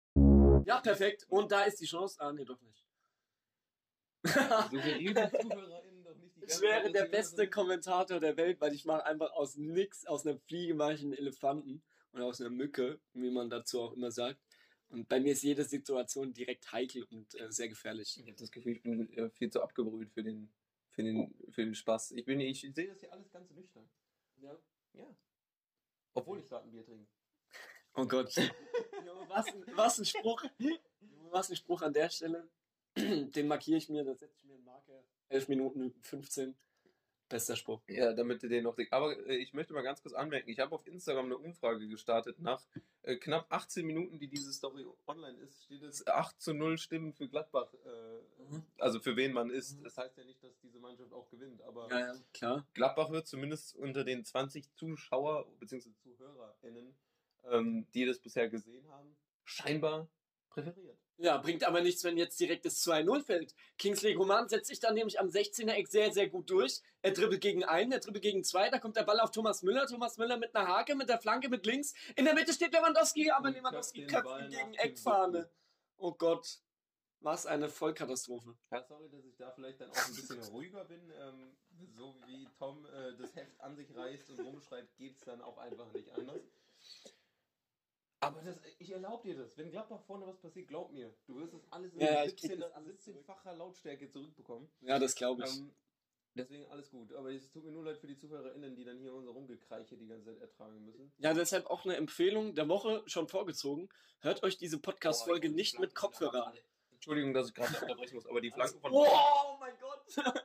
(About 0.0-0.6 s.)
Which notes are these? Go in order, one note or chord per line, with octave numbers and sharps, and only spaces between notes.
C#2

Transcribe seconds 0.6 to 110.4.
Ja, perfekt. Und da ist die Chance. Ah, nee, doch nicht. Suggerieren die ZuhörerInnen doch nicht die Ich ganze wäre Zeit, der beste. Kommentator der Welt, weil ich mache einfach aus nix, aus einer Fliege mache ich einen Elefanten oder aus einer Mücke, wie man dazu auch immer sagt. Und bei mir ist jede Situation direkt heikel und äh, sehr gefährlich. Ich habe das Gefühl, ich bin äh, viel zu abgebrüht für den, für den, für den Spaß. Ich, bin, ich sehe das hier alles ganz nüchtern. Ja. Ja. Obwohl ich gerade ein Bier trinke. Oh Gott. Was, ein, was ein Spruch. Was ein Spruch an der Stelle. Den markiere ich mir, da setze ich mir einen Marker. 11 Minuten 15. Bester Spruch. Ja, damit du den noch. Aber äh, ich möchte mal ganz kurz anmerken, ich habe auf Instagram eine Umfrage gestartet. Nach äh, knapp 18 Minuten, die diese Story online ist, steht es 8 zu 0 Stimmen für Gladbach. Äh, Mhm. Also für wen man ist. Mhm. Das heißt ja nicht, dass diese Mannschaft auch gewinnt, aber Ja, ja. Gladbach wird zumindest unter den 20 Zuschauer bzw. ZuhörerInnen, ähm, die das bisher gesehen haben, scheinbar präferiert. Ja, bringt aber nichts, wenn jetzt direkt das 2-0 fällt. Kingsley Coman setzt sich dann nämlich am 16er Eck sehr, sehr gut durch. Er dribbelt gegen einen, er dribbelt gegen zwei, da kommt der Ball auf Thomas Müller. Thomas Müller mit einer Hake, mit der Flanke, mit links. In der Mitte steht Lewandowski, aber Und Lewandowski köpft ihn gegen Eckfahne. Oh Gott. Was eine Vollkatastrophe. Ja, sorry, dass ich da vielleicht dann auch ein bisschen ruhiger bin. Ähm, so wie Tom äh, das Heft an sich reißt und rumschreibt, geht es dann auch einfach nicht anders. Aber das, ich erlaube dir das. Wenn Gladbach vorne was passiert, glaub mir, du wirst das alles in Ja, ja, ich krieg 17, das alles 17-facher Lautstärke zurückbekommen. Ja, das glaube ich. Ähm, deswegen alles gut. Aber es tut mir nur leid für die ZuhörerInnen, die dann hier unser Rumgekreiche die ganze Zeit ertragen müssen. Ja, deshalb auch eine Empfehlung der Woche schon vorgezogen. Hört euch diese Podcast-Folge Boah, nicht mit Kopfhörer an. Entschuldigung, dass ich gerade unterbrechen muss, aber die Flanken von Oh mein Gott!